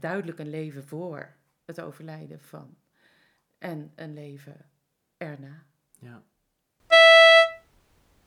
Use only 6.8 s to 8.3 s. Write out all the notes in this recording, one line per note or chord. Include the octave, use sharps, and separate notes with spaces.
E5